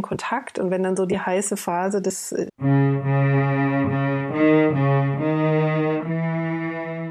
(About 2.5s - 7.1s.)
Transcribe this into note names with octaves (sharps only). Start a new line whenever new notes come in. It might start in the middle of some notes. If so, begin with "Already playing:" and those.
C#3
C#3
C#3
D#3
C#3
D#3
E3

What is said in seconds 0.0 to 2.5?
Kontakt. Und wenn dann so die heiße Phase des äh,